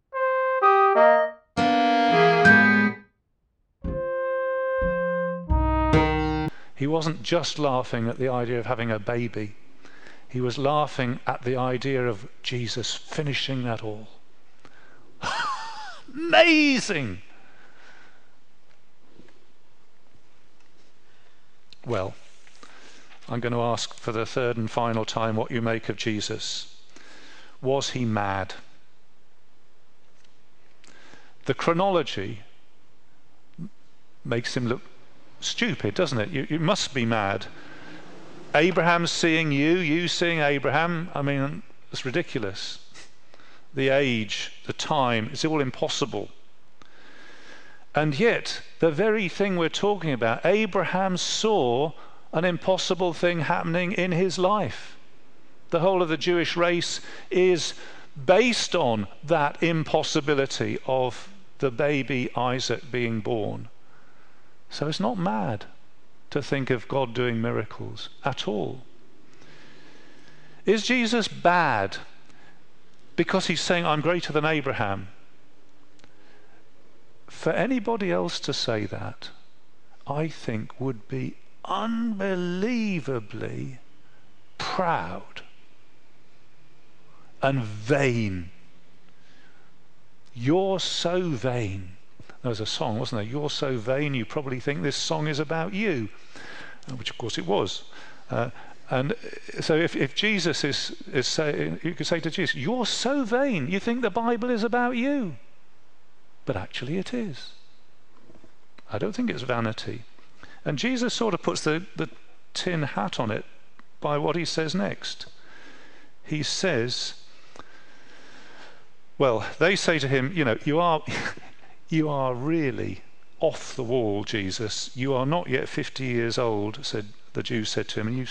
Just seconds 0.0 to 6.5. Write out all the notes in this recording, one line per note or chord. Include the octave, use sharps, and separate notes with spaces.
C5
G4 D#6
A#3 D#5
A#3 B3 D4
E3 G#4
A2 G3 G#3 B3 G6
E4 F4 C5
F3
B1 G2 D#4
D#3